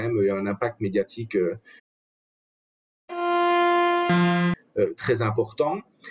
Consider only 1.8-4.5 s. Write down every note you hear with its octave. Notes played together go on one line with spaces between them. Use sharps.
F4
F3